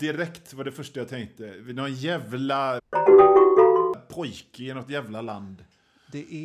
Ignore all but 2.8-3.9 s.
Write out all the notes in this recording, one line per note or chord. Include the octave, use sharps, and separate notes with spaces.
C5 D5 A#5
D#4 F#4 G4 B4 F#5 A5
D5 G5 D#6
E4 F#4 F#5 C#6
F#4 A4 F5 A#5 B5
C6